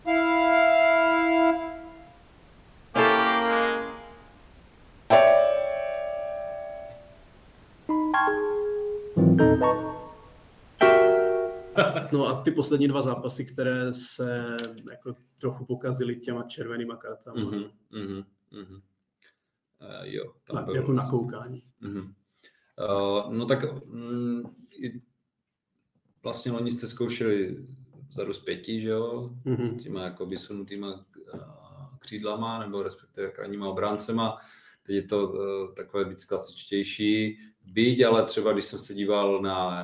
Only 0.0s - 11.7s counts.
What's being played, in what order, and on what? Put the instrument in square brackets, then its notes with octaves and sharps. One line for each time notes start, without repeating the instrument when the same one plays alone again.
[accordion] E4 F5
[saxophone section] A#3 [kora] C#4 E4 A4 [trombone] G4
[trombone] G#3
[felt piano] C#5 D5 E5 G5
[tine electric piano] D#4 B5
G5 A5 C6 C#6 F6 G#6
G#4
G#2 D#3 E3 F#3 C4 F4
E2 A#2 C4 D#4 A4 G6
B4 D#5 A5 A#5 C#6
[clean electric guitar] F#4 G4 A#4 E5 G5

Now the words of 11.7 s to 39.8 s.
no a ty poslední dva zápasy, které se jako trochu pokazily těma červenýma kartama. Mm-hmm, mm-hmm, mm-hmm. Uh, jo, tam byl... Jako na koukání. Mm-hmm. Uh, no tak mm, vlastně loni jste zkoušeli vzadu zpětí, že jo, mm-hmm. s těma jako vysunutýma eh, křídlama, nebo respektive krajníma obráncema. Teď je to uh, takové víc klasičtější. Byť, ale třeba když jsem se díval na,